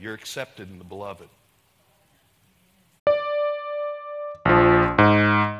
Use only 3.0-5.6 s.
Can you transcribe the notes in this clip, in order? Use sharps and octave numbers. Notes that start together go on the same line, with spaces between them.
D5
A#1 F3
G#2